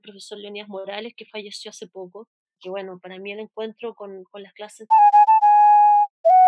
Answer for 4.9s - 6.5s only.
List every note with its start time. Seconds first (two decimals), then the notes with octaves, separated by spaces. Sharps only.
4.91 A5
4.98 G#5
5.13 G#5
5.27 A5
5.41 G#5
6.25 E5
6.30 F#5